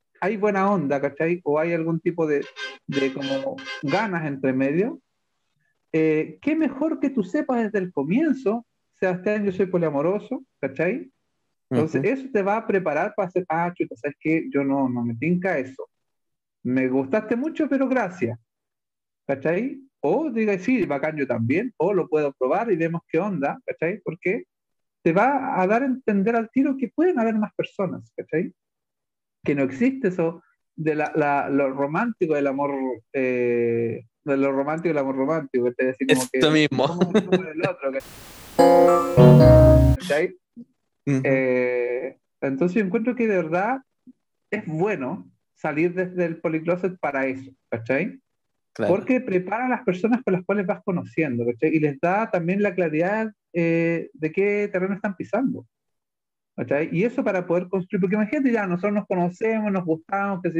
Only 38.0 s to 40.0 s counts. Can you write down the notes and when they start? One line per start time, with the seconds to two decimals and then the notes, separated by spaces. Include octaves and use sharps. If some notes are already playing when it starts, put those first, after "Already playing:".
38.59 F3 C#4 B4 G#5
38.88 D6 E6
39.17 B2 D3 F#3 A#3
39.40 C#2 B2 C#4 D#4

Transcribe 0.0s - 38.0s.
hay buena onda, ¿cachai? O hay algún tipo de, de como ganas entre medio, eh, qué mejor que tú sepas desde el comienzo, Sebastián, yo soy poliamoroso, ¿cachai? Entonces, eso te va a preparar para hacer, ah, chuta, ¿sabes qué? Yo no, no me tinca eso. Me gustaste mucho, pero gracias. ¿Cachai? O diga, sí, bacán yo también, o lo puedo probar y vemos qué onda, ¿cachai? Porque te va a dar a entender al tiro que pueden haber más personas, ¿cachai? que no existe eso de la, lo romántico del amor, eh, de lo romántico del amor romántico, Esto mismo.